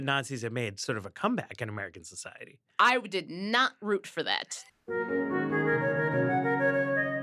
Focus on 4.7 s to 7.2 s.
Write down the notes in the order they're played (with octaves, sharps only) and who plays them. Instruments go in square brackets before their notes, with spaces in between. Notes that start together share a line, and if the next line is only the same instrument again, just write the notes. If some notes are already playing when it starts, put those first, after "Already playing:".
[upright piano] F#3 A#3 [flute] A#4
[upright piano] G#3 C#4 [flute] A#4
[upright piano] D#3 G#3 [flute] F#4
[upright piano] D#3 [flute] G#4
[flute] A#4
[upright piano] C#3
[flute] C#5
[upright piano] D#3 [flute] A#4
[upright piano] C#3 F#3 [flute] C#5
[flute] F#5
A#4
C#5
C#5
D#5